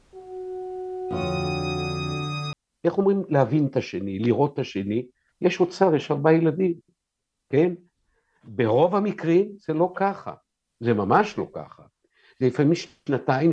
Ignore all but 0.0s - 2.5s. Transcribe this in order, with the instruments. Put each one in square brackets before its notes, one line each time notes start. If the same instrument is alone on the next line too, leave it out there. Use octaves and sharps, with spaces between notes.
[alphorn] F#4
[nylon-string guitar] F2 F4 C#5 [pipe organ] D3 D#6